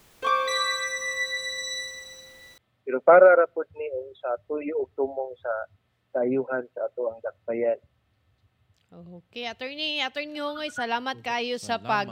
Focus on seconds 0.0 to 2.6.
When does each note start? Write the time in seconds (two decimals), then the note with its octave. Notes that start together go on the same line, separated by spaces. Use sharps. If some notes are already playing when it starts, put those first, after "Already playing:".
0.22 C5 C#6 D6
0.48 B6